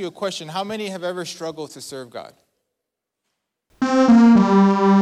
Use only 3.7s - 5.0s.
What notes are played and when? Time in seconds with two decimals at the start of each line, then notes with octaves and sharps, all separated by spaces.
3.82 C4
4.08 A#3
4.35 G3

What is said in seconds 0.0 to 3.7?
you a question. How many have ever struggled to serve God?